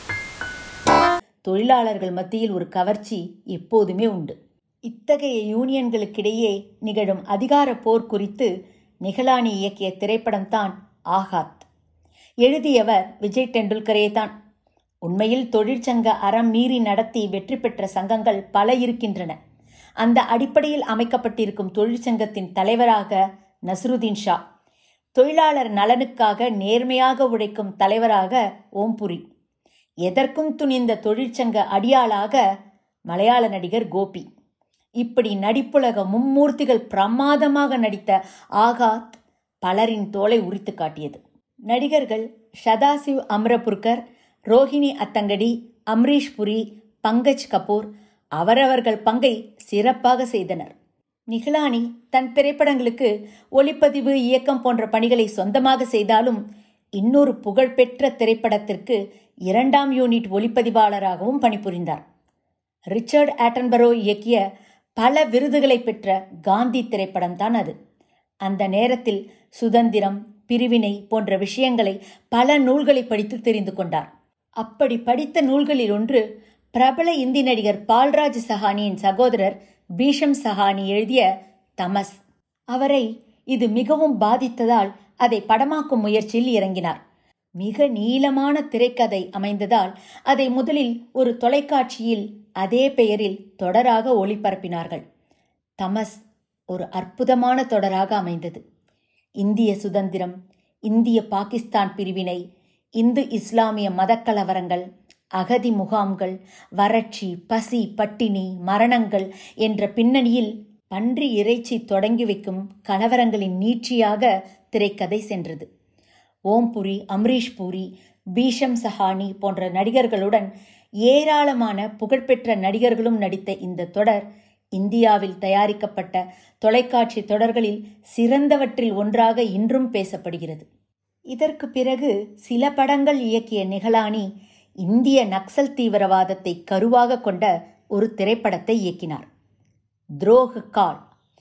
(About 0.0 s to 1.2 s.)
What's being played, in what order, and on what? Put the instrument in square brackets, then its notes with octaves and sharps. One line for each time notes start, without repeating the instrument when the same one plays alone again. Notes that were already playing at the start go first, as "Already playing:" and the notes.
[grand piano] G#6 C7
F#6
[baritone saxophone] D2 [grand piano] D4 G5 F#6 [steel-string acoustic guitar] E4
[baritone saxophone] F4 [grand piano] D#6 G6 A6